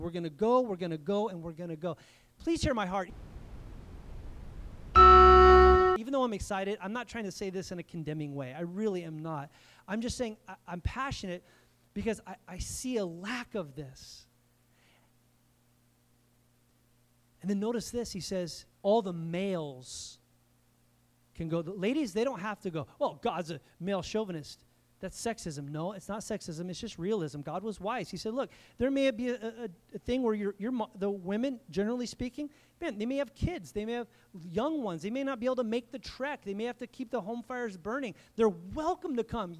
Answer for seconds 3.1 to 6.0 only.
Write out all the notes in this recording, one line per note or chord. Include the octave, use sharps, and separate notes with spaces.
C2 F#4 E6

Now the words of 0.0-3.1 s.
We're going to go, we're going to go, and we're going to go. Please hear my heart.